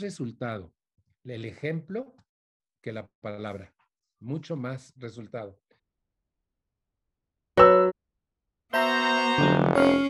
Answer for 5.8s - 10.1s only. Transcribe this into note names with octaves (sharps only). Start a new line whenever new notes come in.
F#3 B4 E6
B3 F#4 C5 E5 A#5 E6
F1 D3 F#3
C#4 C#5 F6 C7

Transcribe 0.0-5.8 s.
resultado el ejemplo que la palabra. Mucho más resultado.